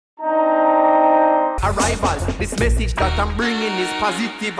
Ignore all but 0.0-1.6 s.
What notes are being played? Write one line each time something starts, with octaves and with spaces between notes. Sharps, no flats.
C4 D4 D#4 A#5